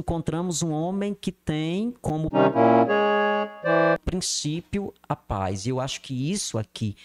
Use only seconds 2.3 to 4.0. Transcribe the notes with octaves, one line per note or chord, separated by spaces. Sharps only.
C3 D#3 G3 C#4 D#4
A#2 A#3 C#4 E4
G#3 G#4 C#5
E3 C5 D5